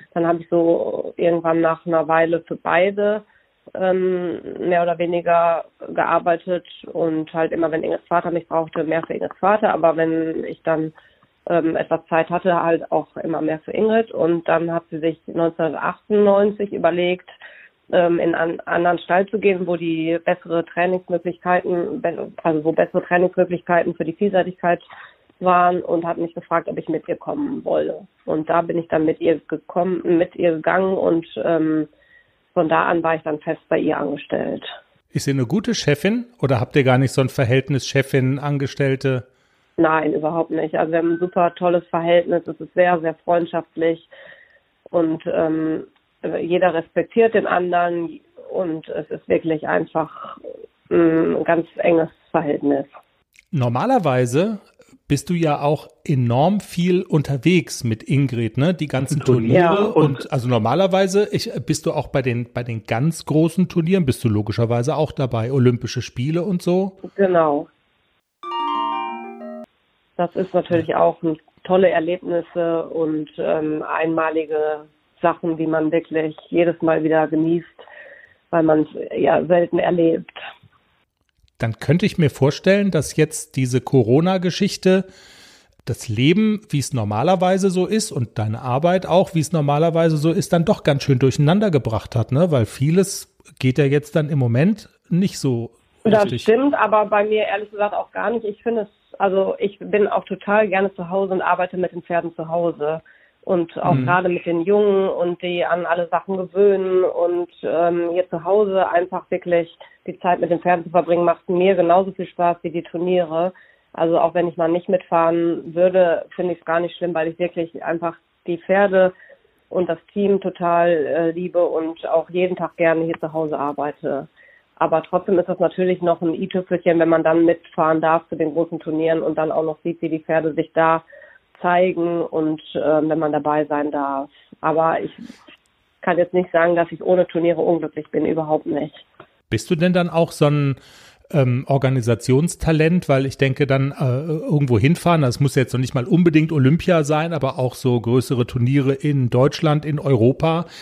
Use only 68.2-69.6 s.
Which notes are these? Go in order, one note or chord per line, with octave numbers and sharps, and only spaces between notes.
F4 D6
A#5
D4 D6
C6
A3 A#5
F4 G5
A#3
G4
A#3 D#5